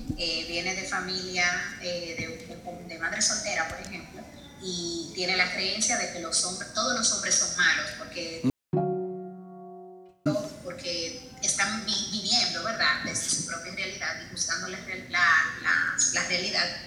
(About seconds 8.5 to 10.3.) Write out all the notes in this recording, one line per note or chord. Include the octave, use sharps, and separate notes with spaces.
F#3 F5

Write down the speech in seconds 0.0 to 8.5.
eh, viene de familia eh, de, de- de madre soltera, por ejemplo, y tiene la creencia de que los hombres, todos los hombres son malos, porque, Mm.